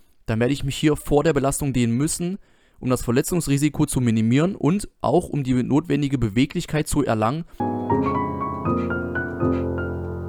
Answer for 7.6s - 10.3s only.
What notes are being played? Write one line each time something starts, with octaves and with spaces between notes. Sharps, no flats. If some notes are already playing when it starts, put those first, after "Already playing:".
Already playing: G#2 F#3 B3 G#5
F2 C#3 G#3 A#5
C#6
B5
C#6
F1 F2 F3 A#3 D#6
F6
F#6
F1 F2 F3 D#6
F6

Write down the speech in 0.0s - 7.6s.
dann werde ich mich hier vor der Belastung dehnen müssen, um das Verletzungsrisiko zu minimieren und auch um die notwendige Beweglichkeit zu erlangen,